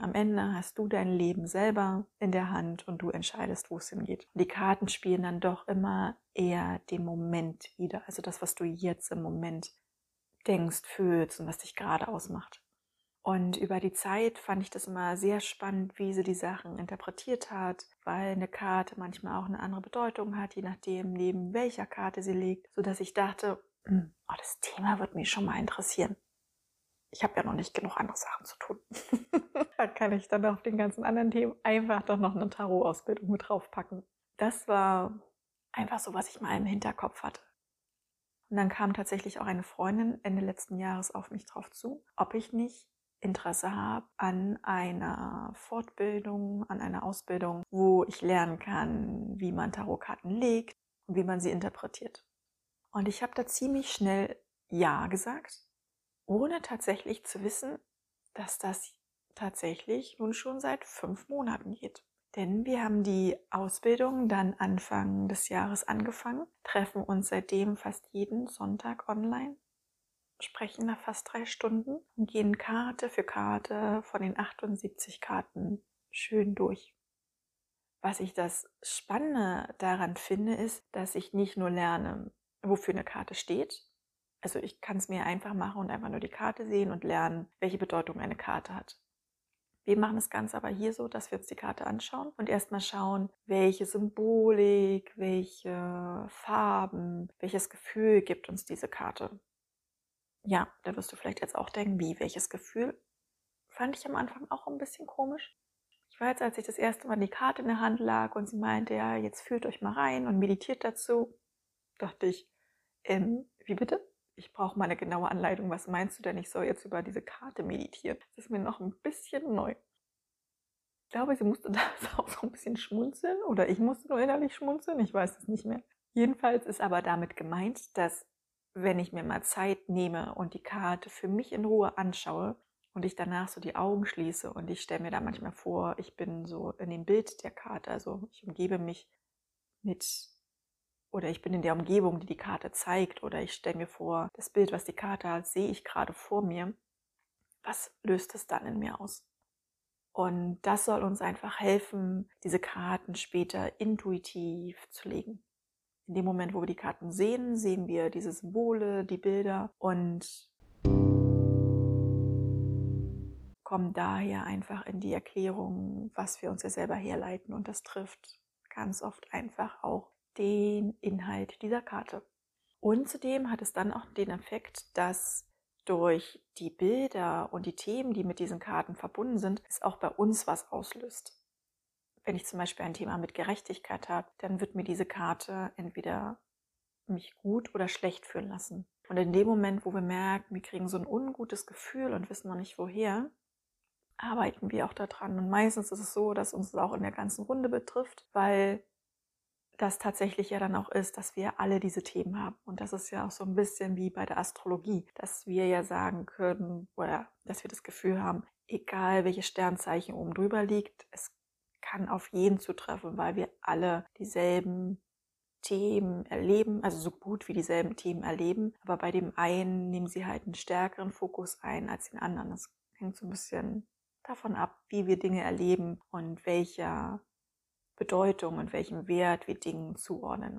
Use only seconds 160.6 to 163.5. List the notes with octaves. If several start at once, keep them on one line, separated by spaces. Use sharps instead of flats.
C2 G2